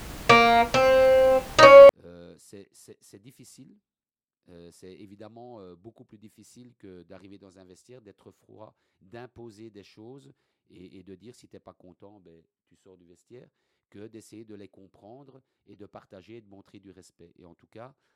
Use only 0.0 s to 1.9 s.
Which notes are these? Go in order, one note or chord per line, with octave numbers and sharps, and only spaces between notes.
A#3
C4
D#4
C#4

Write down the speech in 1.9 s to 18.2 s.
c'est difficile. Euh, c'est évidemment euh, beaucoup plus difficile que d'arriver dans un vestiaire, d'être froid, d'imposer des choses et, de dire si tu n'es pas content, ben, tu sors du vestiaire, que d'essayer de les comprendre et de partager et de montrer du respect. Et en tout cas,